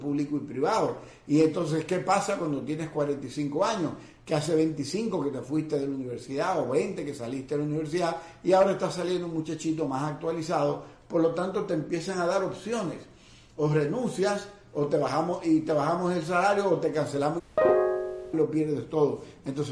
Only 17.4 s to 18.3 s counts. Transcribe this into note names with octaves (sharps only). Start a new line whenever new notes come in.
F#4 G#4 C5 D#5